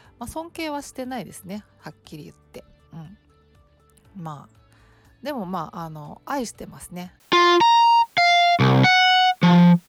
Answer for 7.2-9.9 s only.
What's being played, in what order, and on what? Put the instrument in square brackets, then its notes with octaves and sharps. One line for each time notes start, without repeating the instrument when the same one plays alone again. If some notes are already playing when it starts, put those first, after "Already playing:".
[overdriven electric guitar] F4
A#5
F5
C2
F#5
F3